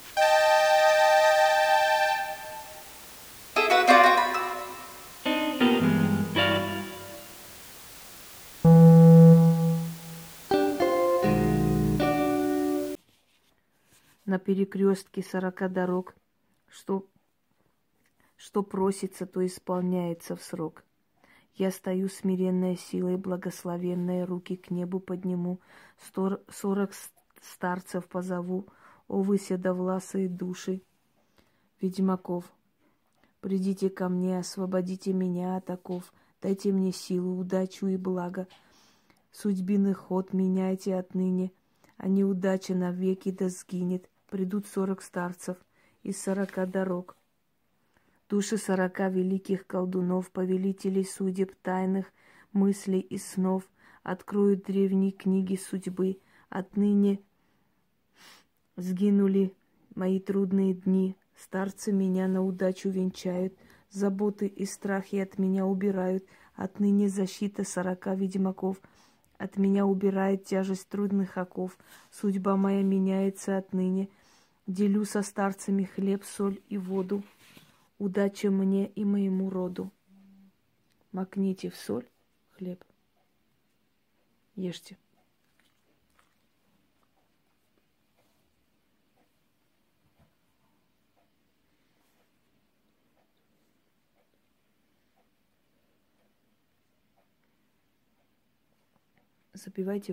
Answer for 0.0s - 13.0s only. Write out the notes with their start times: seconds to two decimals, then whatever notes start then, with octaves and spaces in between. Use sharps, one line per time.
0.17 D#5 G5 A5
3.56 E4 G#4 A4 E5
3.70 F#4 B4 E5 F#5
3.87 C4 F4 F#4 D5
4.04 F#4 G5
4.17 B5
4.34 E6
5.26 C4 D4 D#4
5.60 A#3 B3 F4 G4
5.79 G2 E3 G#3
6.35 G2 E4 F#4 D5 F5
8.65 E3
10.51 D4 G4
10.80 F4 C5
11.23 B1 D#3 G#3 F#4
12.00 D4 F#4 D5